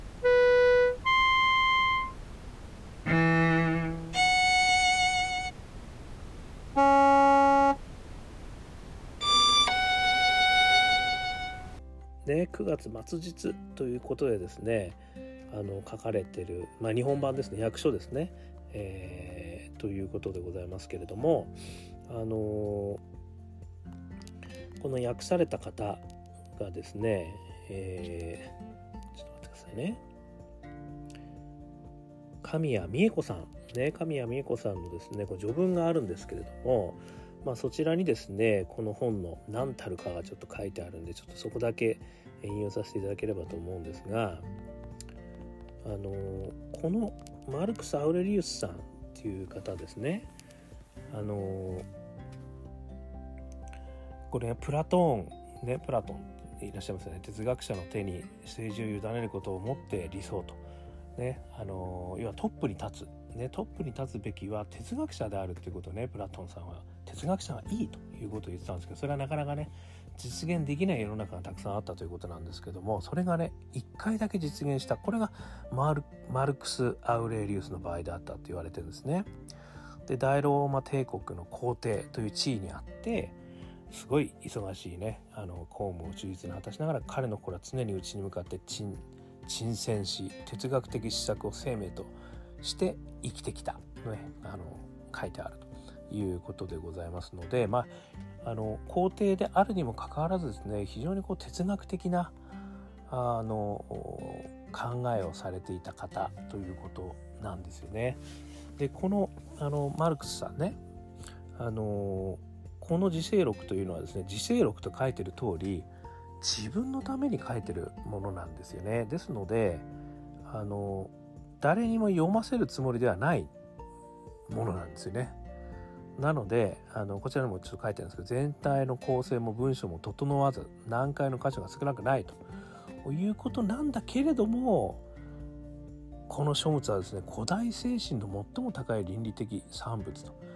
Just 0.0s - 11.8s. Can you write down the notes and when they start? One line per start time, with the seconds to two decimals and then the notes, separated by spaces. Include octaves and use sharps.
0.25 B4
1.06 C6
3.07 E3
4.15 F#5
6.76 C#4
9.24 D6
9.72 F#5